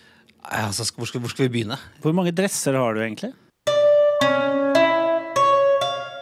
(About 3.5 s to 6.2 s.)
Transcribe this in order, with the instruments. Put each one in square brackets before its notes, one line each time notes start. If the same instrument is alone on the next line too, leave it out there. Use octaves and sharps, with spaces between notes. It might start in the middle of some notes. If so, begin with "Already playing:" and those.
[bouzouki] D5
C#4
E4
C#5
F5